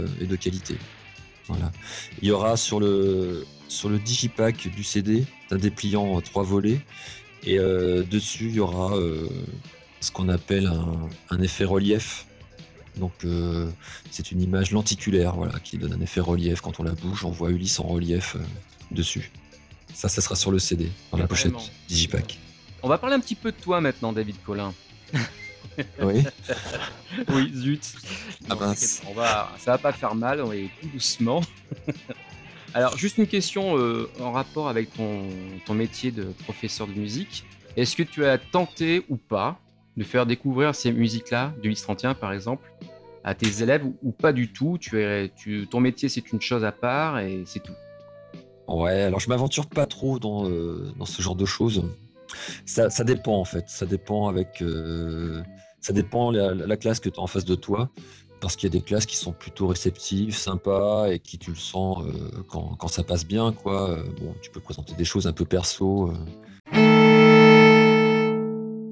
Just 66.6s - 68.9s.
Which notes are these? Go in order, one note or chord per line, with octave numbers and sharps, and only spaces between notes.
D#3 A3 A4